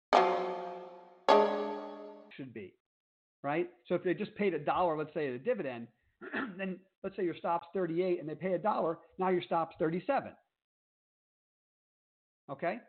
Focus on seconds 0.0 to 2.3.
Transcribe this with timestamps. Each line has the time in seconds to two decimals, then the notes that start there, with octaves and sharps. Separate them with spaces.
0.13 D3 F3 F#3
1.29 G#3 D4 C#5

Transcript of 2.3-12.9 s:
should be. Right? So if they just paid a dollar, let's say, at a dividend, then let's say your stop's 38 and they pay a dollar, now your stop's 37. Okay?